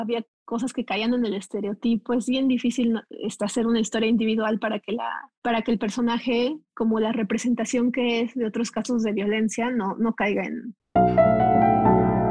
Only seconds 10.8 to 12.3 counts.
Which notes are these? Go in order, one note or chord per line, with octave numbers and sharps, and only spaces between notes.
B1 F5
E5
A2
F#5
A2
G5
B1 A5
F#3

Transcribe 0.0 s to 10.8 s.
había cosas que caían en el estereotipo. Es bien difícil este, hacer una historia individual para que, la, para que el personaje, como la representación que es de otros casos de violencia, no, no caiga en,